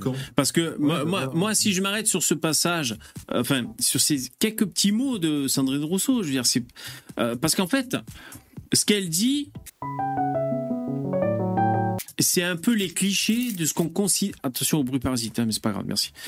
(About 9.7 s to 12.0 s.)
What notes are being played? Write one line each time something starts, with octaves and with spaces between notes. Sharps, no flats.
C#3 B5
C#3 G5
C#3 F#5
C#3 E5
B3
B3
C#3
F#3
C#5
A2 D5
F#3
A2 G5
F#3 G5